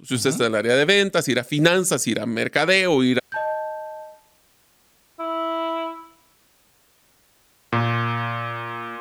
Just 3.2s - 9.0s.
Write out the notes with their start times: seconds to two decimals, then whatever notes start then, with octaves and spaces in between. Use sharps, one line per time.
3.32 D#5 A5 G6
5.19 E4
7.72 A#2